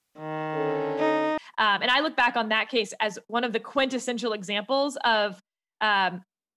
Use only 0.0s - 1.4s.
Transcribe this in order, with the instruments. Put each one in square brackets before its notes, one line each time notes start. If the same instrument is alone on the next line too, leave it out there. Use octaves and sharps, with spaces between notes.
[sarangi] D#3
[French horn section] D3 C#4 A4
[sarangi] D#4